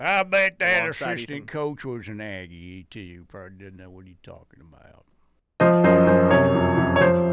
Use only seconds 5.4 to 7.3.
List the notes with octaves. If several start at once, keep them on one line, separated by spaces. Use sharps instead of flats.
F3 C5 D#5
F#2 C5 D#5
F#2 C5
C3 C#5
F2
F2
C#5
F3 C5